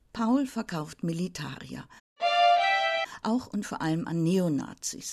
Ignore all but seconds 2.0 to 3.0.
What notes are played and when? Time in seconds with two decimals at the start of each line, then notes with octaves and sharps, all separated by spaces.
2.21 D5 F5
2.59 E5 G5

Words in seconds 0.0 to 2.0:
Paul verkauft Militarier,